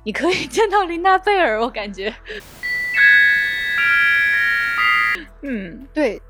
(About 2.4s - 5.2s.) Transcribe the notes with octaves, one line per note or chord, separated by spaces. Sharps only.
B6
F#6 G#6 A6 B6 C#7 E7
F6 D7 F7
A#6
D#6 B6 C7